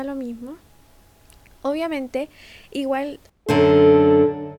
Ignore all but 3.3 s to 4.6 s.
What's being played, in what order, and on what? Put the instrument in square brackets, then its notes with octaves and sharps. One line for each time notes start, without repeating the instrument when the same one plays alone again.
[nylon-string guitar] F#2 D3 C5 [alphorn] A4